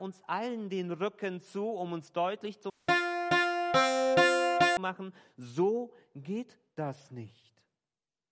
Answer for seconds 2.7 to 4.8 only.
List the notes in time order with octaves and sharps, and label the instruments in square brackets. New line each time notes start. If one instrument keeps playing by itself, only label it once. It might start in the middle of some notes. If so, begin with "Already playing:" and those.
[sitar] F4
F4
C4
F4
F4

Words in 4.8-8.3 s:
machen, so geht das nicht.